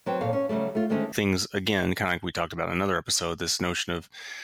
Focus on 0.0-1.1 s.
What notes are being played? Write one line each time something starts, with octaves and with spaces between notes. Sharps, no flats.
F#3 C4 B4 G5
D#2 A#2 A4 C#5 F5
C#4
C#3 F#3 G3 A3
A3 F4
D3 D#3 G#3 A3 C4 C#4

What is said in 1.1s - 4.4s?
things again kind of like we talked about in another episode this notion of